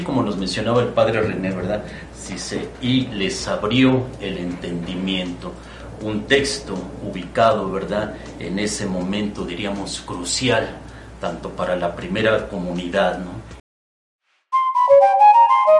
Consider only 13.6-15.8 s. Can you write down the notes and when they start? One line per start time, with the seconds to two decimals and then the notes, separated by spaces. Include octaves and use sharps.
14.52 C6
14.74 B5
14.89 C#5
15.01 G5
15.19 G#5
15.33 A#5
15.48 C6
15.66 D#5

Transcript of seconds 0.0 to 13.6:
como nos mencionaba el padre René, ¿verdad? Dice, y les abrió el entendimiento. Un texto ubicado, ¿verdad? En ese momento, diríamos, crucial, tanto para la primera comunidad, ¿no?